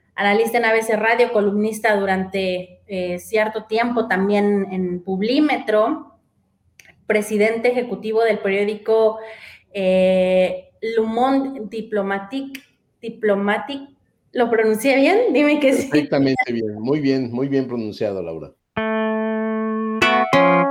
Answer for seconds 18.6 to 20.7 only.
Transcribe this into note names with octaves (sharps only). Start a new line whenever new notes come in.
A3
A3 B3 F#4 E5 F#5 D6
F3 C#4 C6